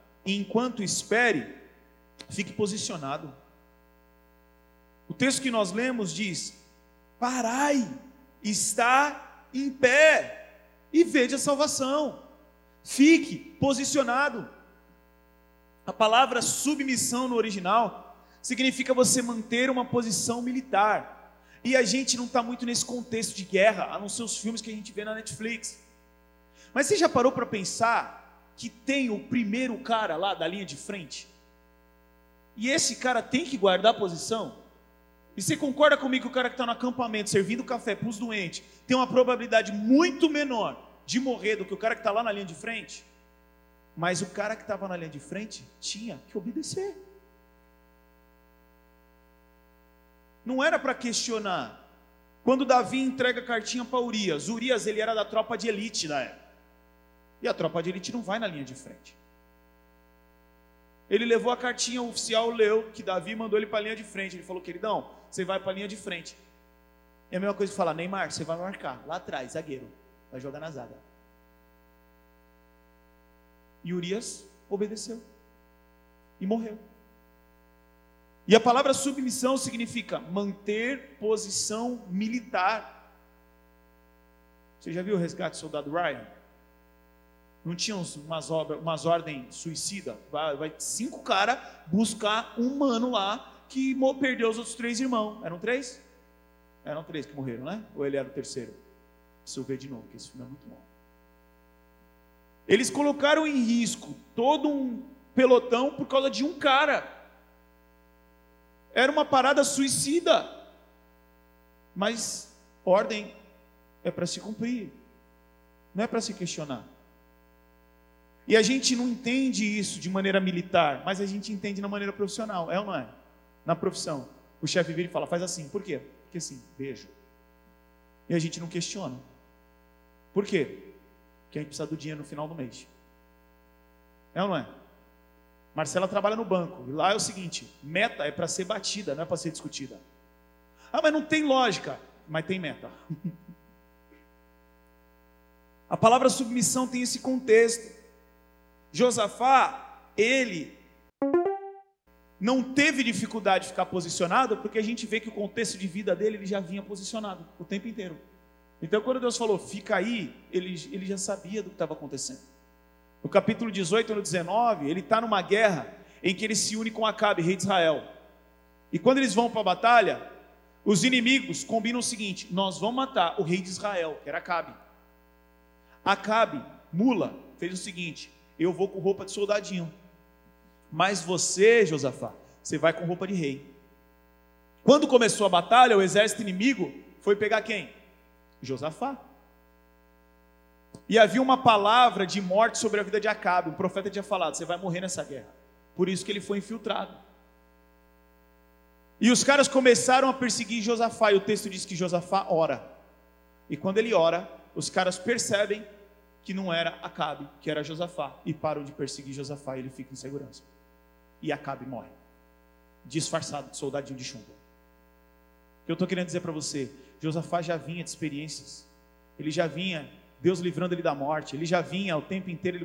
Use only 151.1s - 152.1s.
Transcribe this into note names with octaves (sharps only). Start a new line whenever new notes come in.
C#4
F4
G4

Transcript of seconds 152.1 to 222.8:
não teve dificuldade de ficar posicionado, porque a gente vê que o contexto de vida dele ele já vinha posicionado o tempo inteiro. Então, quando Deus falou, fica aí, ele, ele já sabia do que estava acontecendo. No capítulo 18, no 19, ele está numa guerra em que ele se une com Acabe, rei de Israel. E quando eles vão para a batalha, os inimigos combinam o seguinte: nós vamos matar o rei de Israel, que era Acabe. Acabe, mula, fez o seguinte: eu vou com roupa de soldadinho, mas você, Josafá, você vai com roupa de rei. Quando começou a batalha, o exército inimigo foi pegar quem? Josafá. E havia uma palavra de morte sobre a vida de Acabe. O profeta tinha falado: você vai morrer nessa guerra. Por isso que ele foi infiltrado. E os caras começaram a perseguir Josafá, e o texto diz que Josafá ora. E quando ele ora, os caras percebem que não era Acabe, que era Josafá, e param de perseguir Josafá, e ele fica em segurança. E Acabe morre, disfarçado de soldadinho de chumbo. O que eu estou querendo dizer para você, Josafá já vinha de experiências, ele já vinha Deus livrando ele da morte, ele já vinha o tempo inteiro ele